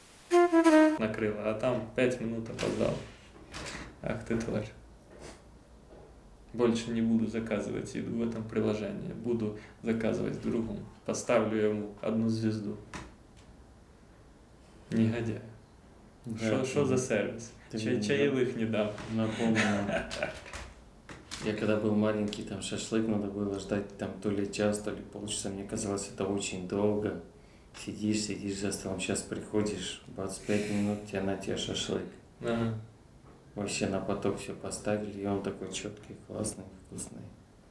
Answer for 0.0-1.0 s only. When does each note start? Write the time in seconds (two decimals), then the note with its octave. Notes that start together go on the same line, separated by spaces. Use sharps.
0.32 F4
0.51 E4
0.64 E4
0.71 D#4